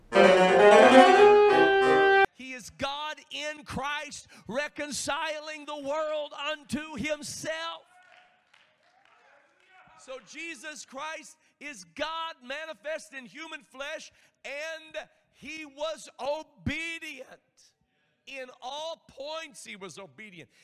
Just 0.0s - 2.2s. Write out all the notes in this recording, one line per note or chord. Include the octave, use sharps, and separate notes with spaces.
A#2 F3 G3
F#3
F#3
A#2 F3 G3
G#3
A3
C4
B2 B3
C4
F#4
G4
B2 G#4
C3 E3 G4
C3 D#3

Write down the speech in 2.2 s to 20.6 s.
He is God in Christ, reconciling the world unto Himself. So Jesus Christ is God manifest in human flesh, and He was obedient. In all points, He was obedient.